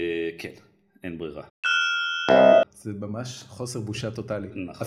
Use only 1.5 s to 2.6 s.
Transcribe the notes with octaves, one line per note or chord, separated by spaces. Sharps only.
F6 F#6 E7
C2 C#5 D#5 E5